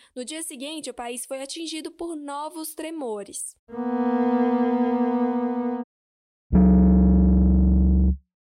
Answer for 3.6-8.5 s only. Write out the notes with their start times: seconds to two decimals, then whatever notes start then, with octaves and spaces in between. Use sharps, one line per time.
3.72 A#3 B3
6.52 C#2 F#3